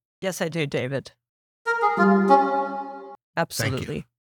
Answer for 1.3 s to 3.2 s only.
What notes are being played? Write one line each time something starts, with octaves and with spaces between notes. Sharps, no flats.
A#4
G#4
G3 F4
C#4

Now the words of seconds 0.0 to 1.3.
Yes, I do, David.